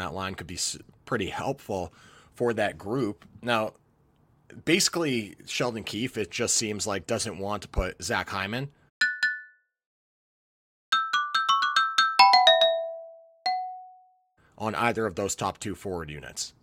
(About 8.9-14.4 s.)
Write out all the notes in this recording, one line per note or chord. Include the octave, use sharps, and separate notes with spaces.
F#6 A6
F#6 A6
E6 G6
D6 F#6
E6 G6
C#6 E6
D6 F#6
E6 G6
E6 G6
G5 B5
F#5
E5
E5
F#5